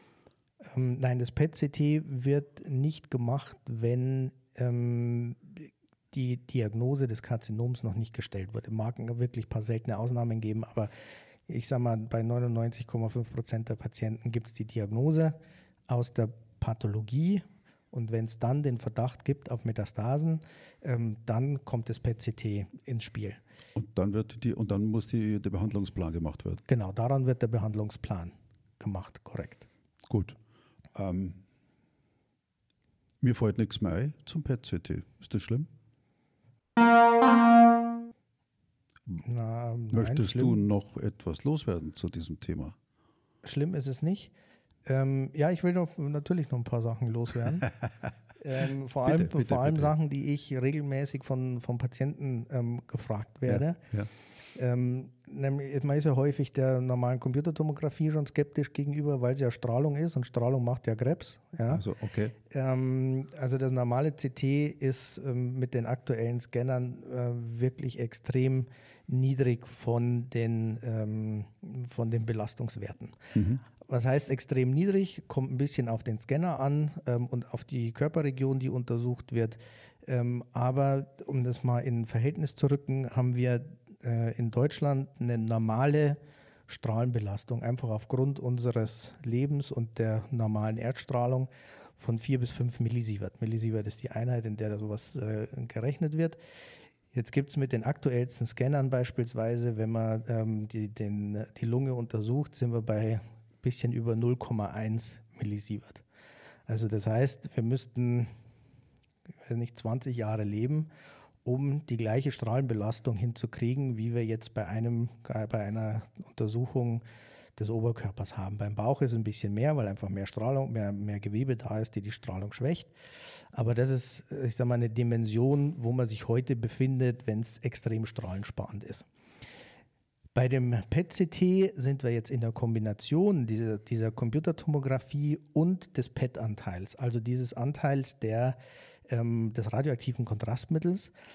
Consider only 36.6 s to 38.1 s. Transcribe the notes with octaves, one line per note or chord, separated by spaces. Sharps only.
A#3
C4
A#3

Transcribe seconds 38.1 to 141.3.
Na, Möchtest nein, du noch etwas loswerden zu diesem Thema? Schlimm ist es nicht. Ähm, ja, ich will noch, natürlich noch ein paar Sachen loswerden. ähm, vor bitte, allem, bitte, vor allem Sachen, die ich regelmäßig von, von Patienten ähm, gefragt werde. Ja, ja. Ähm, nämlich, man ist ja häufig der normalen Computertomographie schon skeptisch gegenüber, weil es ja Strahlung ist und Strahlung macht ja Krebs. Ja? Also, okay. Ähm, also das normale CT ist ähm, mit den aktuellen Scannern äh, wirklich extrem niedrig von den, ähm, von den Belastungswerten. Mhm. Was heißt extrem niedrig? Kommt ein bisschen auf den Scanner an ähm, und auf die Körperregion, die untersucht wird. Ähm, aber um das mal in Verhältnis zu rücken, haben wir äh, in Deutschland eine normale Strahlenbelastung, einfach aufgrund unseres Lebens und der normalen Erdstrahlung von 4 bis 5 Millisievert. Millisievert ist die Einheit, in der sowas äh, gerechnet wird. Jetzt gibt es mit den aktuellsten Scannern beispielsweise, wenn man ähm, die, den, die Lunge untersucht, sind wir bei bisschen über 0,1 Millisievert. Also das heißt, wir müssten nicht 20 Jahre leben, um die gleiche Strahlenbelastung hinzukriegen, wie wir jetzt bei einem bei einer Untersuchung des Oberkörpers haben. Beim Bauch ist es ein bisschen mehr, weil einfach mehr Strahlung, mehr, mehr Gewebe da ist, die die Strahlung schwächt. Aber das ist, ich sage mal, eine Dimension, wo man sich heute befindet, wenn es extrem strahlensparend ist. Bei dem PET-CT sind wir jetzt in der Kombination dieser, dieser Computertomographie und des PET-Anteils, also dieses Anteils der, ähm, des radioaktiven Kontrastmittels